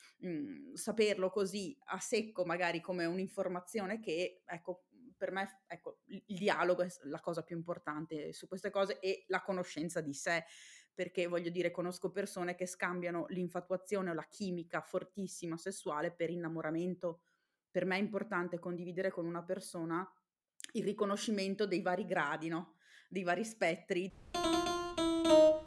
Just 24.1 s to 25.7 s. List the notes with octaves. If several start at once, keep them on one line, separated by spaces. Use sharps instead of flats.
F4
E4
F4
F4
E4
E4
D#4